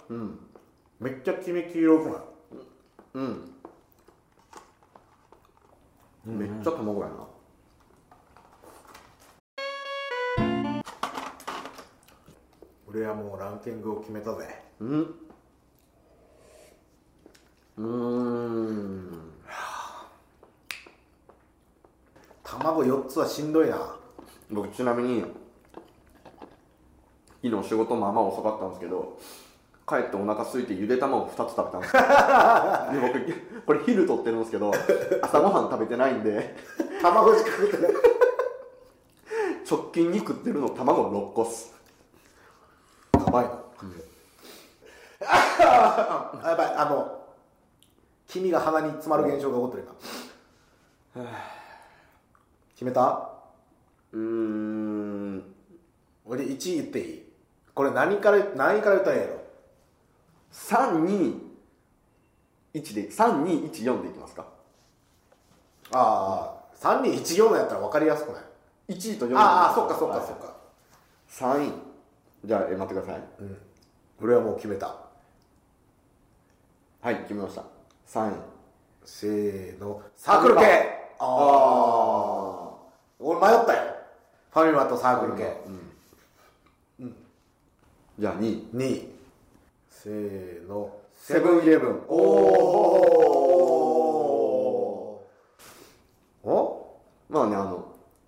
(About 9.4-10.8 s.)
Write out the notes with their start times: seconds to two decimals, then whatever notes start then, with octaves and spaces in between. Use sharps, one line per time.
9.58 C#5
9.85 C#5
10.11 B4
10.37 B2 A3 C#4 F4
10.64 D4